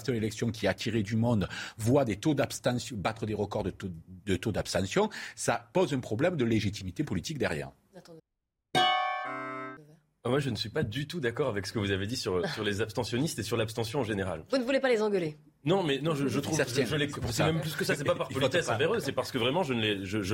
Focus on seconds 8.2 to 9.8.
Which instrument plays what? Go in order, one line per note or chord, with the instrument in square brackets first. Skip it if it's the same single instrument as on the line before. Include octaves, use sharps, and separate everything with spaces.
[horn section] D5 D#5 G5 [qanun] F#5 C#6
[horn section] C3 D4 G4